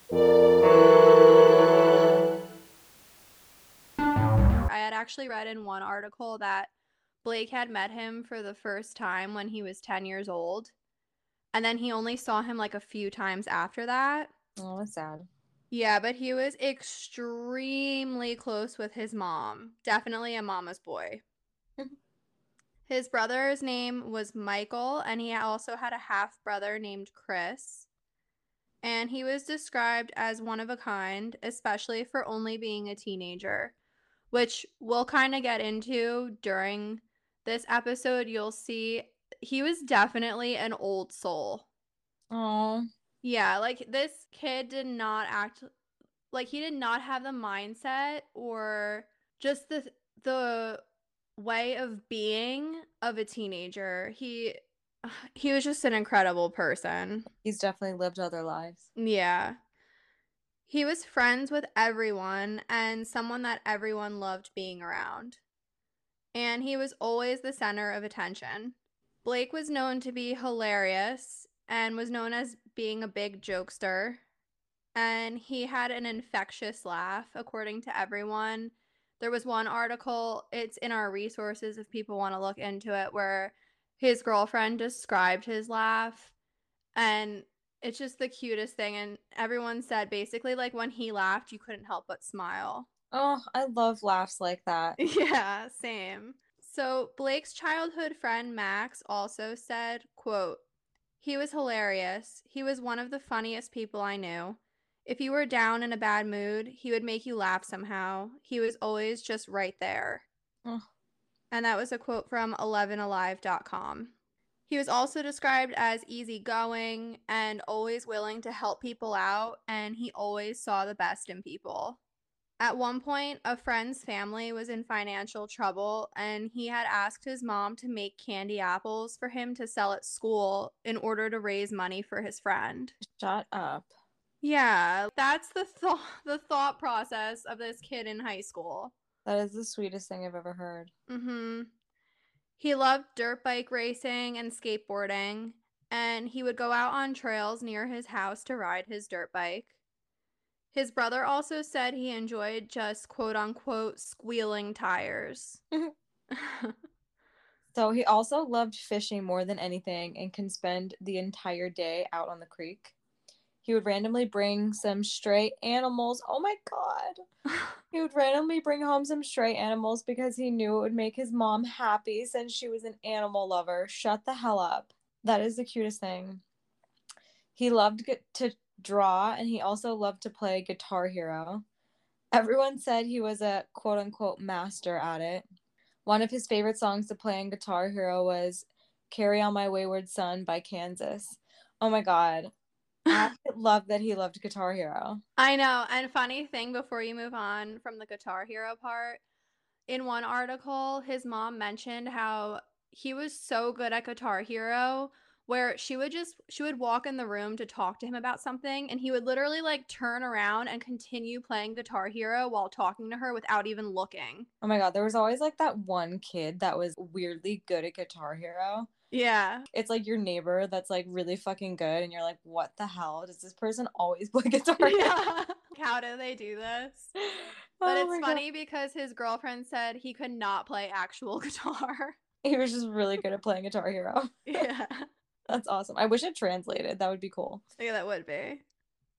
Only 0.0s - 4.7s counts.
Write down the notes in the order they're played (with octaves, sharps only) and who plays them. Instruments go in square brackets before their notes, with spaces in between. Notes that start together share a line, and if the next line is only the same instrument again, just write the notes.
[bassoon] F2 [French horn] A#4 [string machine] D5
[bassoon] E3 [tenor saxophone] F#3 [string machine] E4 A4 F#6
[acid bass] D4
A2
C2
D#2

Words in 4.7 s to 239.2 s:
I had actually read in one article that Blake had met him for the first time when he was 10 years old. And then he only saw him like a few times after that. Oh, that's sad. Yeah, but he was extremely close with his mom. Definitely a mama's boy. His brother's name was Michael, and he also had a half brother named Chris. And he was described as one of a kind, especially for only being a teenager, which we'll kind of get into during this episode. You'll see he was definitely an old soul. Oh, Yeah, like this kid did not act like he did not have the mindset or just the the way of being of a teenager. He he was just an incredible person. He's definitely lived other lives. Yeah. He was friends with everyone and someone that everyone loved being around. And he was always the center of attention. Blake was known to be hilarious and was known as being a big jokester. And he had an infectious laugh, according to everyone. There was one article, it's in our resources if people want to look into it, where his girlfriend described his laugh. And it's just the cutest thing. And everyone said basically, like, when he laughed, you couldn't help but smile. Oh, I love laughs like that. Yeah, same. So Blake's childhood friend Max also said, quote, he was hilarious. He was one of the funniest people I knew. If you were down in a bad mood, he would make you laugh somehow. He was always just right there. Oh. And that was a quote from 11alive.com. He was also described as easygoing and always willing to help people out, and he always saw the best in people. At one point, a friend's family was in financial trouble, and he had asked his mom to make candy apples for him to sell at school in order to raise money for his friend. Shut up. Yeah, that's the thought the thought process of this kid in high school. That is the sweetest thing I've ever heard. Mhm. He loved dirt bike racing and skateboarding, and he would go out on trails near his house to ride his dirt bike. His brother also said he enjoyed just quote unquote squealing tires. So he also loved fishing more than anything and can spend the entire day out on the creek. He would randomly bring some stray animals. Oh my god. He would randomly bring home some stray animals because he knew it would make his mom happy since she was an animal lover. Shut the hell up. That is the cutest thing. He loved to draw and he also loved to play Guitar Hero. Everyone said he was a quote unquote master at it. One of his favorite songs to play on Guitar Hero was Carry On My Wayward Son by Kansas. Oh my god. I love that he loved Guitar Hero. I know. And funny thing before you move on from the Guitar Hero part, in one article, his mom mentioned how he was so good at Guitar Hero where she would just she would walk in the room to talk to him about something and he would literally like turn around and continue playing Guitar Hero while talking to her without even looking. Oh my god, there was always like that one kid that was weirdly good at Guitar Hero. Yeah. It's like your neighbor that's like really fucking good and you're like, "What the hell? Does this person always play guitar?" Yeah. How do they do this? Oh but oh it's funny god. because his girlfriend said he could not play actual guitar. He was just really good at playing Guitar Hero. yeah. That's awesome. I wish it translated. That would be cool. Yeah, that would be.